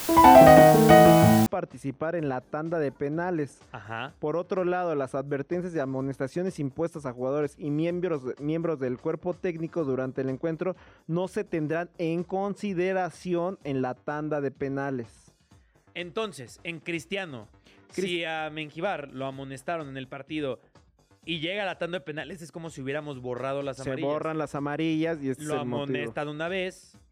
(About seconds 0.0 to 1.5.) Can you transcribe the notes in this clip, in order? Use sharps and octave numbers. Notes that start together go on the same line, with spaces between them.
E4
B5
C4 F#5 A5
E5 G5
D#3
D#5 F#5
D#3 D#5 F#5
A3
E3 D#5 F#5
E3
A2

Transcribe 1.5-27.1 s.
participar en la tanda de penales. Ajá. Por otro lado, las advertencias y amonestaciones impuestas a jugadores y miembros, miembros del cuerpo técnico durante el encuentro no se tendrán en consideración en la tanda de penales. Entonces, en Cristiano, si a Menjivar lo amonestaron en el partido y llega a la tanda de penales, es como si hubiéramos borrado las Se amarillas. borran las amarillas y este Lo es el una vez